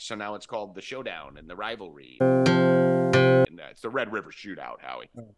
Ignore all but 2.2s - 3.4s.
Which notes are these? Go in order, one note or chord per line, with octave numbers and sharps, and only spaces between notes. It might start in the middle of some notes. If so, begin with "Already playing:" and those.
Already playing: C3 F3
F3
C3